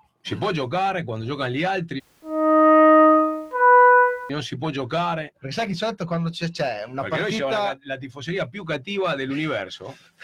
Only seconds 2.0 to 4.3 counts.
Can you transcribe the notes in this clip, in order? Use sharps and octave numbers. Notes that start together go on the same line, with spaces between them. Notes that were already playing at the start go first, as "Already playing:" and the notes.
D#4
B4